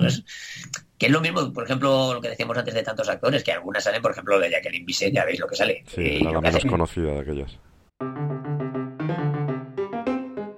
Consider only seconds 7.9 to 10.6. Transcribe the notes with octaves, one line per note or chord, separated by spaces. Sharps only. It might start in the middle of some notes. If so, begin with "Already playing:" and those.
C3
D3
C3
D3
C3
C3
D#3
F3
D3
D3
C3
G3
A#3
C4
G#3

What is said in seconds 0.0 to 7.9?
Es, que es lo mismo, por ejemplo, lo que decíamos antes de tantos actores, que algunas salen, por ejemplo, de Jacqueline Bisset, ya veis lo que sale. Sí, la menos hacen, conocida de aquellas.